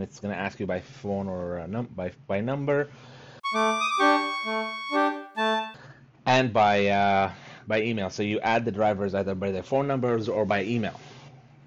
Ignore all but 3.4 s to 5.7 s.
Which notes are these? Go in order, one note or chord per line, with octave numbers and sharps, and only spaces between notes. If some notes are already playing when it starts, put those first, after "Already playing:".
C#6
A3 D6
D#6
D6
D4 G4 C#6
A3
D4 G4
A3 A5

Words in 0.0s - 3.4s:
it's going to ask you by phone or uh, num- by by number,